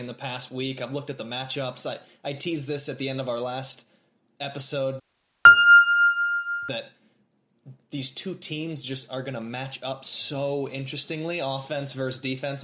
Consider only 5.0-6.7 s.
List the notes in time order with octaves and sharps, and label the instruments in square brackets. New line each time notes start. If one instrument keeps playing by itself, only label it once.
[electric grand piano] F6